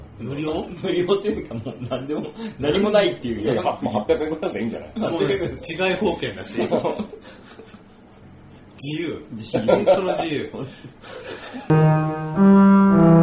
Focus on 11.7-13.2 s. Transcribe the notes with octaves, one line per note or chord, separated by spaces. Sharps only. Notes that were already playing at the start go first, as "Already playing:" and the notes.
Already playing: D#3
G3
E3